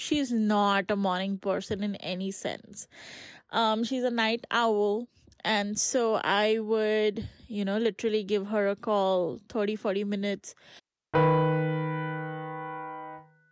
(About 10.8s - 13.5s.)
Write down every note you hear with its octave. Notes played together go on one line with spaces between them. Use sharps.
D#3 B4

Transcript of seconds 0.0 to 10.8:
She's not a morning person in any sense. Um, she's a night owl. And so I would, you know, literally give her a call 30, 40 minutes